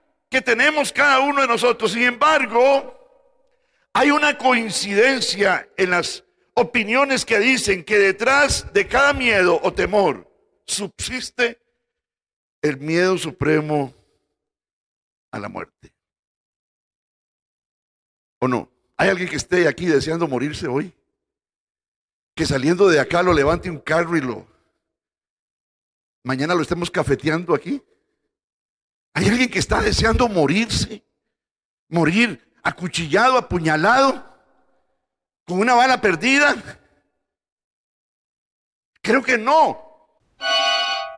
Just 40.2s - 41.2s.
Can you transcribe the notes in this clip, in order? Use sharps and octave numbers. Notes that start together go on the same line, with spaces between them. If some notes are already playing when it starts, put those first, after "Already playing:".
E5 F5 G5 C#6 D#6 F#6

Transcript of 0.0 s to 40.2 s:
que tenemos cada uno de nosotros. Sin embargo, hay una coincidencia en las opiniones que dicen que detrás de cada miedo o temor subsiste el miedo supremo a la muerte. ¿O no? ¿Hay alguien que esté aquí deseando morirse hoy? Que saliendo de acá lo levante un carro y lo... Mañana lo estemos cafeteando aquí. ¿Hay alguien que está deseando morirse? morir acuchillado, apuñalado, con una bala perdida. Creo que no.